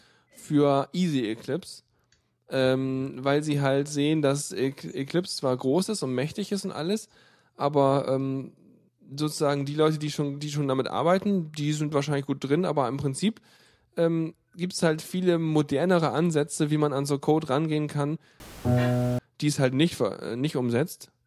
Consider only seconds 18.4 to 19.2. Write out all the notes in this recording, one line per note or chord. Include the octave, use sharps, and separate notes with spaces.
B2